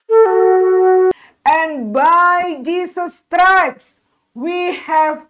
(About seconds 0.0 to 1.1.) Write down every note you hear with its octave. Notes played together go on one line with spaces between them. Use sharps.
A4
F#4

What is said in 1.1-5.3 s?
And by Jesus' stripes we have